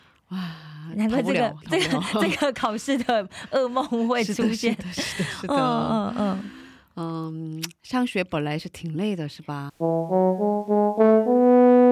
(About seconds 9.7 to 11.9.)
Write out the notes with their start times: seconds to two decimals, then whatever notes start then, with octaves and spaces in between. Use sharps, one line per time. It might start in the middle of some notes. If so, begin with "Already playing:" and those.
9.81 E3
10.10 F#3
10.40 G#3
10.69 G#3
10.98 A3
11.28 B3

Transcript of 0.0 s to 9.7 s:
哇，难怪这个这个这个考试的噩梦会出现。是的，是的，是的。嗯嗯嗯，上学本来是挺累的，是吧？